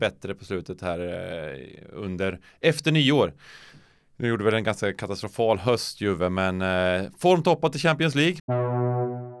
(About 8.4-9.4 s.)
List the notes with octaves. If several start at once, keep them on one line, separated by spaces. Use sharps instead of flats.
B2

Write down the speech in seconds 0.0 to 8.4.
bättre på slutet här eh, under, efter nyår. Nu gjorde väl en ganska katastrofal höst Juve men eh, formtoppat i Champions League